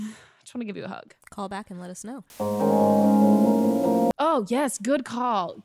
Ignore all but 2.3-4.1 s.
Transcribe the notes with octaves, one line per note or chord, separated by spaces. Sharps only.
G#2
D#3 G#3 C#4
G#2
D#3 G#3 C#4
A2
F3 A#3
A2
F3 A#3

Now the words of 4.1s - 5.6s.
Oh yes, good call.